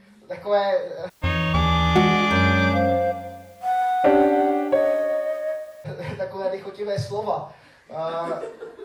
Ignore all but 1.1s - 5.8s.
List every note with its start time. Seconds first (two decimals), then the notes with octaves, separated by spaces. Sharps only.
1.24 F2 E3 D#4 C#5
1.54 D#2 D4 G#4 D6
1.96 G#3 F#4
2.31 F#2 F#3 G6
2.74 C5 F5
3.63 F#5
4.04 C#4 D4 G4
4.72 C#5 D#5